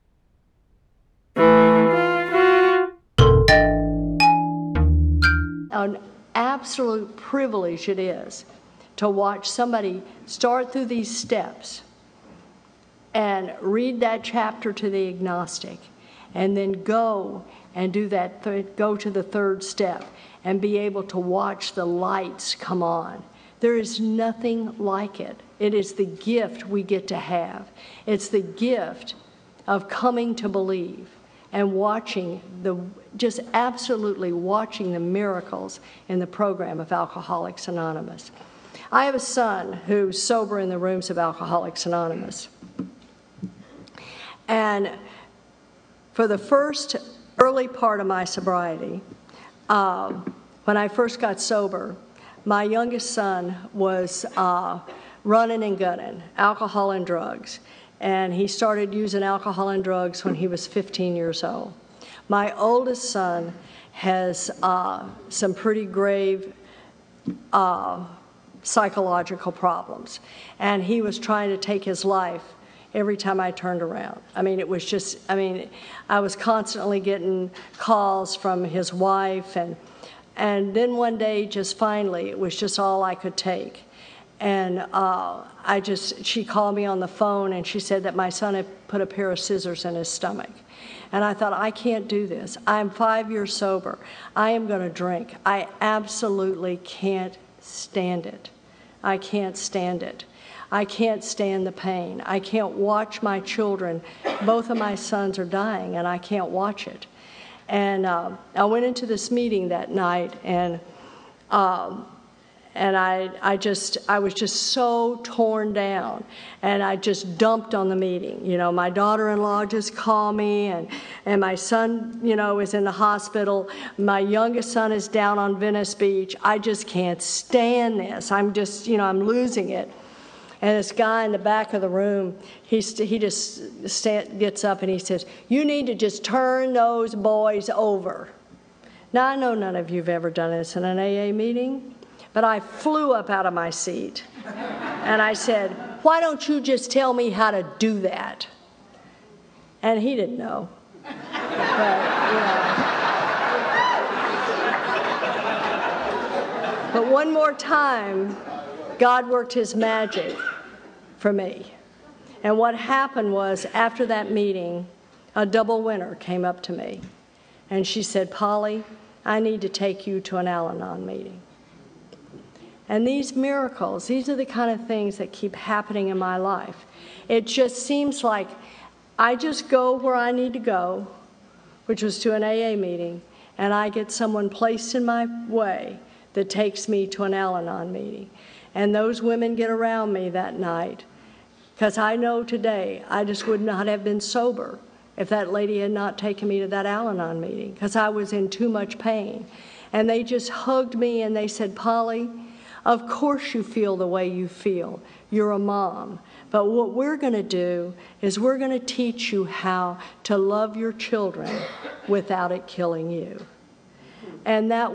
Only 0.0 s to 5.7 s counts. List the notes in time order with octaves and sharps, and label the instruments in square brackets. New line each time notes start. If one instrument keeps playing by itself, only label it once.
[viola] E3 A3
F4
F4 F#4
[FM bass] G#1 [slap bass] F2 B2 D3 [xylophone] A4 A#4 C6
[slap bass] E3 D4 [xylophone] D#5 G5 A6
[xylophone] G#5
[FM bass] D#2
[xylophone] F6 G6 D7